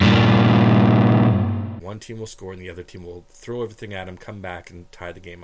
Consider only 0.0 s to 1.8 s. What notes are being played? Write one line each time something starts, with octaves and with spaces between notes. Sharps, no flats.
G2 A#2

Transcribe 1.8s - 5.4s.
one team will score and the other team will throw everything at them, come back and tie the game